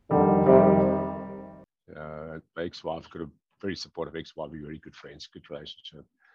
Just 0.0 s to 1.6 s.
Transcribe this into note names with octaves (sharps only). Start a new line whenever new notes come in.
F2 D3 D#3 G3
F2 C3 D#3 G3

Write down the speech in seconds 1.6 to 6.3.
uh, my ex-wife got a very supportive ex-wife, we're very good friends, good relationship.